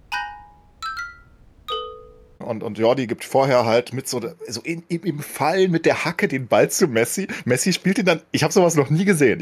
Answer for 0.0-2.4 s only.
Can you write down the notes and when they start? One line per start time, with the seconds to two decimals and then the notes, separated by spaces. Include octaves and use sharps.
0.12 G#5 A#5 B5 F#6 G6 A#6
0.82 E6 G6
0.97 F6 B6
1.68 A4 B4 D#6